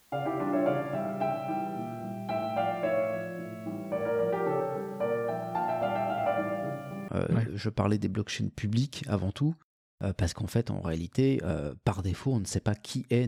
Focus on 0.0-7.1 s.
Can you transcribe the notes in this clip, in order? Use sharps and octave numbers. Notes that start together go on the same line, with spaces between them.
C#3 D5 F5
E4 G4
E3 G3 D4 F4
C#5 E5
C#3 D5 F5
G3 E5 G5
C#3 E5 G5
E3 G3
A#2
G3
A2 E5 G5
F3 D5 F5
A2 C#5 E5
F3
A2
E3 G3
A2 A#4 D5
A#4 D5
F3 A#4 D5
G4 A#4
C#3 A4 C#5
G3
A#2 A#4 D5
F3 E5 G5
A#2 F5 A5
E5 G5
G3 D5 F5
E5 G5
A2 F5
E5
D5 F5
E3 G3
C#3
G3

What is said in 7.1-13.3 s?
Euh, Ouais. Je parlais des blockchains publiques avant tout, euh, parce qu'en fait, en réalité, euh, par défaut, on ne sait pas qui est